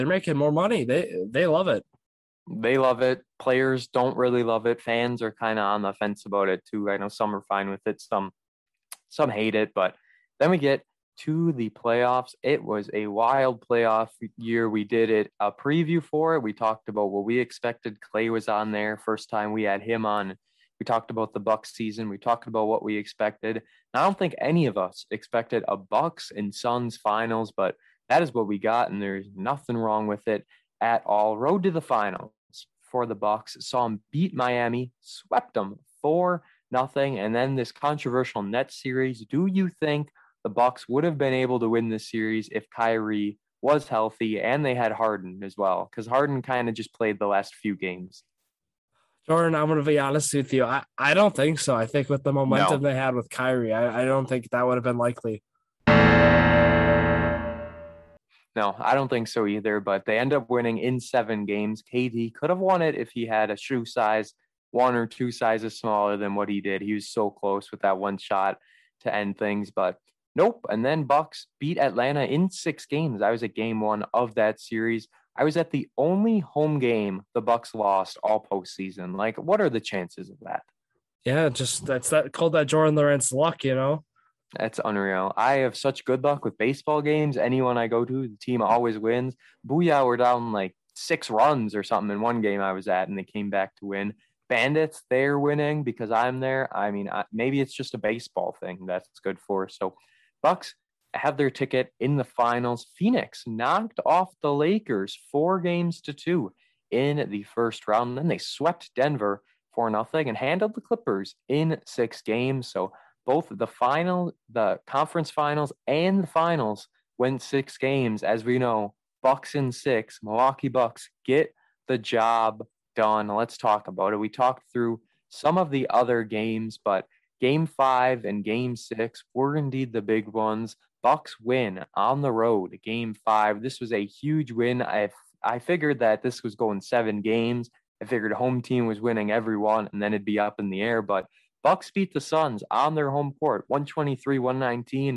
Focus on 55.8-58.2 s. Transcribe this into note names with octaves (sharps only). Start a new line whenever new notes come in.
A#1 E2 A3 D5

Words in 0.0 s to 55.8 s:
They're making more money. They they love it. They love it. Players don't really love it. Fans are kind of on the fence about it too. I know some are fine with it. Some some hate it. But then we get to the playoffs. It was a wild playoff year. We did it a preview for it. We talked about what we expected. Clay was on there. First time we had him on we talked about the Bucks season. We talked about what we expected. And I don't think any of us expected a Bucks and Suns finals, but that is what we got, and there's nothing wrong with it at all. Road to the finals for the Bucks. Saw them beat Miami, swept them four nothing, and then this controversial net series. Do you think the Bucks would have been able to win this series if Kyrie was healthy and they had Harden as well? Because Harden kind of just played the last few games. Jordan, I'm going to be honest with you. I, I don't think so. I think with the momentum no. they had with Kyrie, I, I don't think that would have been likely.